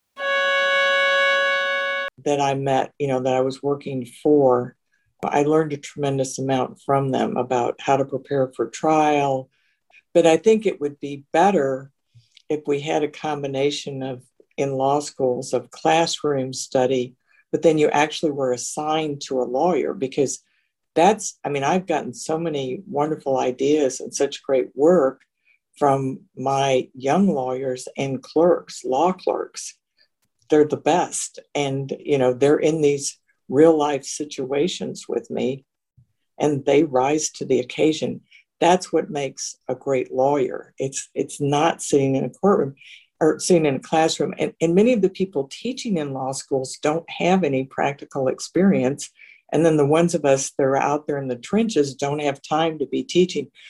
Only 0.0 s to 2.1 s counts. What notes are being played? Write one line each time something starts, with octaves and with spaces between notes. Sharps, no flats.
C#5 F#5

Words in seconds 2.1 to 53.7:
that I met, you know, that I was working for, I learned a tremendous amount from them about how to prepare for trial, but I think it would be better if we had a combination of in law schools of classroom study, but then you actually were assigned to a lawyer because that's, I mean, I've gotten so many wonderful ideas and such great work from my young lawyers and clerks, law clerks. They're the best. And, you know, they're in these real life situations with me and they rise to the occasion that's what makes a great lawyer. It's it's not sitting in a courtroom or sitting in a classroom. And, and many of the people teaching in law schools don't have any practical experience. And then the ones of us that are out there in the trenches don't have time to be teaching.